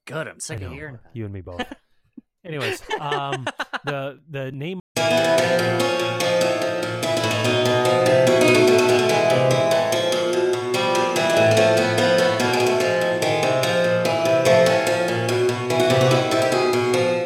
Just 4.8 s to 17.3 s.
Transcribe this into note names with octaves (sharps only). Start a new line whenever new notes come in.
E3 A#3
B3
C3
B3
F3 B3
A#2
F3 C#4
A#2
F3 D#4
A2
F3
A#2
E3 E4
E4
A2
D#4
B2 D#4
B2
F3
C3
B2 E4
D#4
B2
A3
B2 A3
A3
B2 G#3
A3
E3 G#3
C3
E3
A2
F3
A#2
B2
B2
F3 G3
A#2
E3 G3
G#3
A2
A#3
F3 A3
A2 B3
F3 B3
A2 B3
B2 A#3
G#3
B2
A3
F3 G#3
A2
D#3 G#3
C3
F3
A#2
E3
C3
F3 A3
A2 C#4
F3
A#2
B2
B2
E3
F#4
C3 G4
F#4
D#3 E4
C3 E4
G4
B2 G#4
B2
F3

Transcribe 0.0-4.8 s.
good, I'm sick of hearing you and me both. Anyways, um, the the name